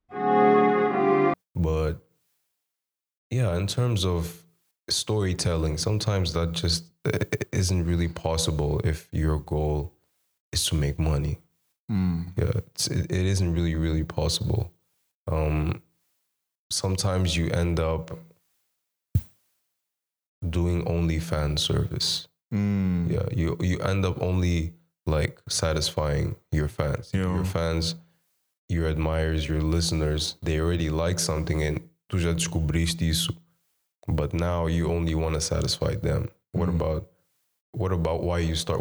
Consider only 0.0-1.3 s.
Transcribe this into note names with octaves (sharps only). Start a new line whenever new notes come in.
D3 F#3 A3 C4 F#4 G#4
D3 G3 C4 F4 G4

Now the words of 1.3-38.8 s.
But yeah, in terms of storytelling, sometimes that just uh, isn't really possible if your goal is to make money. Yeah, it's, it, it isn't really really possible. Um, sometimes you end up doing only fan service. Yeah, you you end up only like satisfying your fans. Yeah. Your fans, your admirers, your listeners, they already like something and tu já descobriste isso. But now you only want to satisfy them. What mm-hmm. about what about why you start?